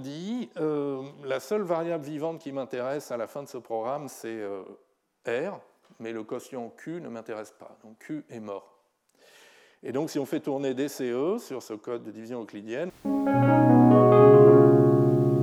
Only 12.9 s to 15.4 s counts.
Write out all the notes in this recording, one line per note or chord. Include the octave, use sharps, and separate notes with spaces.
G#3 C#4
C#4
B2
C#4
D#4
B2
B3
G#3 F#4
G#4
C#3
F4
C#3